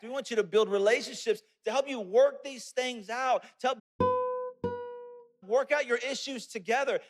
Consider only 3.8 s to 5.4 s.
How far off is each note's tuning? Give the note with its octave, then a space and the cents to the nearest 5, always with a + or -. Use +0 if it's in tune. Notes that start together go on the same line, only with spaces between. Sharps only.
B4 +30
B4 -30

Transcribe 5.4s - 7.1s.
work out your issues together.